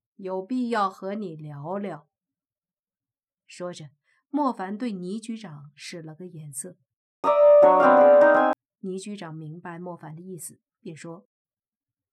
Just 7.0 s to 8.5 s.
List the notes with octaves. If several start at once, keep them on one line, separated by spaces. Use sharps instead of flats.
D5 E5 A#5 D#6
F#3 D4 C#5 D#5
B3 C4 D5 F5
G#4 D5
D#4
C4 G#5 E6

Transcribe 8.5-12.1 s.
倪局长明白莫凡的意思，便说